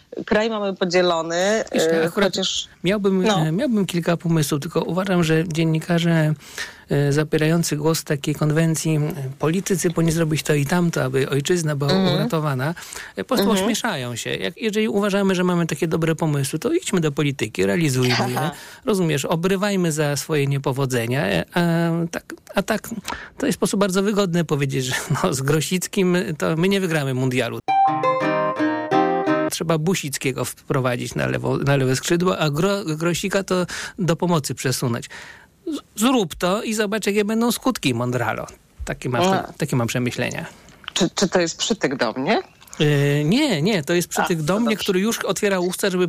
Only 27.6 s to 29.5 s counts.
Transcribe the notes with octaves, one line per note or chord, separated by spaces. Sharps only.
G5
C3 D#3
C5
D#3 G3 C4 D#4
A#2 A#3 D#4
F3 C4 D#4 G4
D#3 C4 D#4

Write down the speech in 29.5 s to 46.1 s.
Trzeba Busickiego wprowadzić na, lewo, na lewe skrzydło, a Gro, Grosika to do pomocy przesunąć. Zrób to i zobacz, jakie będą skutki Mondralo. Takie mam, takie mam przemyślenia. czy, czy to jest przytyk do mnie? E, nie, nie, to jest przytyk A, do to mnie, który już otwiera usta, żeby